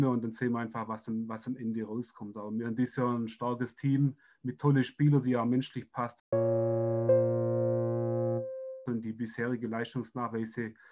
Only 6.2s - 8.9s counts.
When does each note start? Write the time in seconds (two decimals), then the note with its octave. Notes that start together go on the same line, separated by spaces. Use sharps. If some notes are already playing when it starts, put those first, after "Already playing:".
6.32 A#2 C#5
7.09 C5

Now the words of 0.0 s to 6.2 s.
Und dann sehen wir einfach, was, was am Ende rauskommt. Aber wir haben dieses Jahr ein starkes Team mit tollen Spielern, die auch menschlich passt